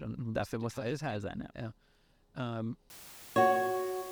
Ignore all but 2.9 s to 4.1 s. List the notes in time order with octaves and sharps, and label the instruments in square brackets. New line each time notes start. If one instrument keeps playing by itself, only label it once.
[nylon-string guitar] F#4 C#5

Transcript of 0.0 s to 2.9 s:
und dafür muss alles heil sein. Ja. Ähm,